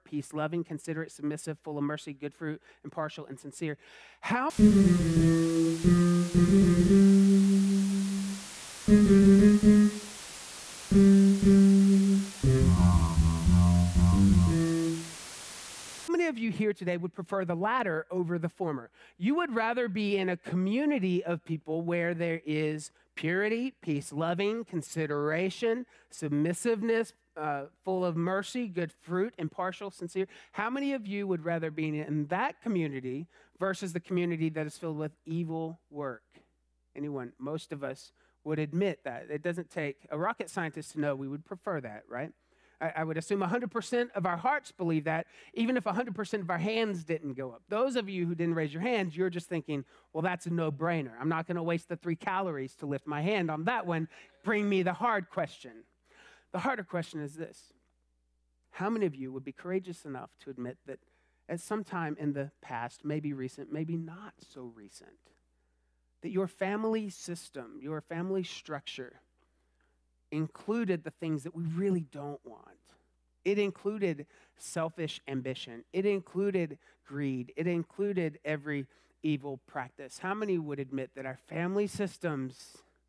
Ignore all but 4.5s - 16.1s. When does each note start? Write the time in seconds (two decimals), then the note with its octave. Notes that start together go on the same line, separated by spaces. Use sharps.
4.59 G#3
4.71 G3
4.83 F3
4.99 E3
5.17 E3
5.84 F3
6.34 F3
6.48 G3
6.62 F3
6.77 F3
6.86 G3
8.88 G#3
9.06 G3
9.22 G3
9.39 G#3
9.63 G#3
10.91 G3
11.42 G3
12.43 C3
12.60 F2
12.77 F2
12.94 E2
13.17 E2
13.46 F2
13.95 F2
14.12 G2
14.29 F2
14.47 E3